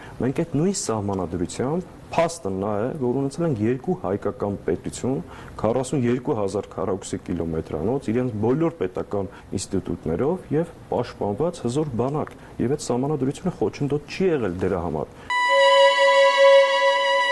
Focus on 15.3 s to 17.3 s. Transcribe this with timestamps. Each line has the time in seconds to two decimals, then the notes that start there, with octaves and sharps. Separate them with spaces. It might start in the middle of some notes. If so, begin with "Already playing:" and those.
Already playing: B5
15.50 C#5
16.72 B5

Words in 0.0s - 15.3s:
Մենք այդ նույն սահմանադրությամբ փաստը նա է, որ ունեցել ենք երկու հայկական պետություն 42000 քառակուսի կիլոմետրանոց իրենց բոլոր պետական ինստիտուտներով եւ պաշտպանված հզոր բանակ եւ այդ սահմանադրությունը խոչընդոտ չի եղել դրա համար